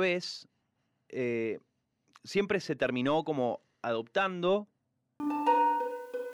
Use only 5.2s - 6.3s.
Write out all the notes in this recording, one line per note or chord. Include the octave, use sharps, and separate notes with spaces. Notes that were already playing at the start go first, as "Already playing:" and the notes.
Already playing: D4
A5
B4 A#5
B4
B4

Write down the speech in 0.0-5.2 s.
vez eh, siempre se terminó como adoptando